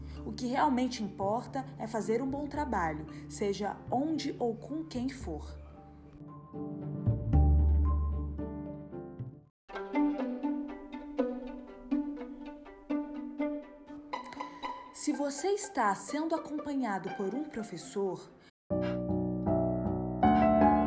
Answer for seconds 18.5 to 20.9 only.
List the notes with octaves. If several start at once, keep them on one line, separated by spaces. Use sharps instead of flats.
B1 D5
B1
B1 E5
B1
D2 F#5
E5
D2 G#5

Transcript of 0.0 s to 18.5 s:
O que realmente importa é fazer um bom trabalho, seja onde ou com quem for. Você está sendo acompanhado por um professor,